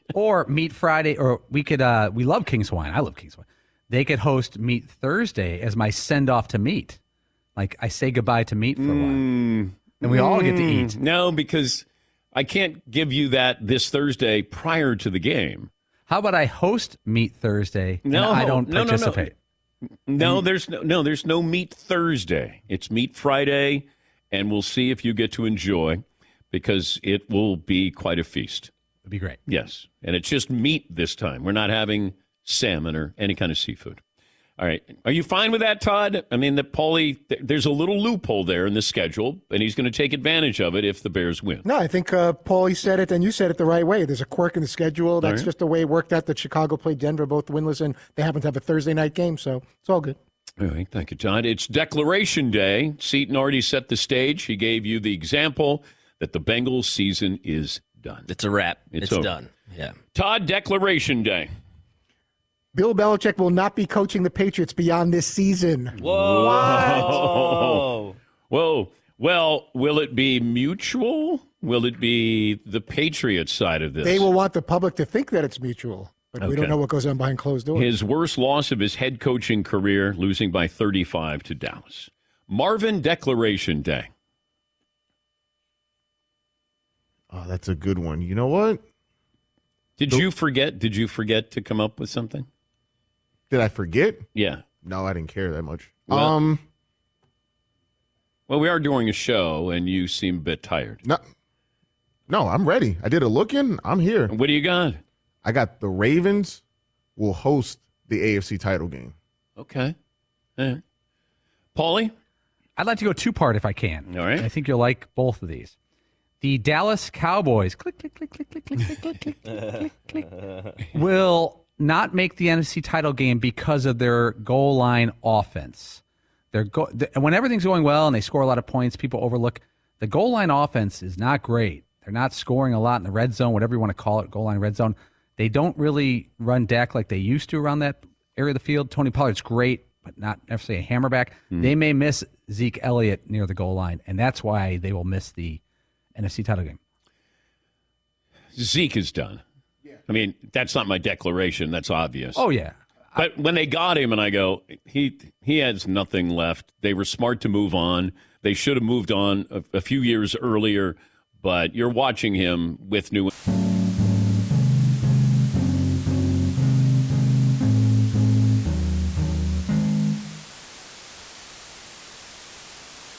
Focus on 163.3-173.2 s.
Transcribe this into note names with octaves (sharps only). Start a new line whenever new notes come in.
G#2 F#3 A3 C#4
G#2 F#3 A3 C#4
C3 D#3 G#3
C3 D#3 G#3
F#2 C#3 F#3 C4
F#2 C#3 F#3 C4
C3 D#3 G#3
C3 D#3 G#3
A2 G#3 C4
A2 G#3 C4
D#2 D#3 F#3
D#2 D#3 F#3
D#3 G#3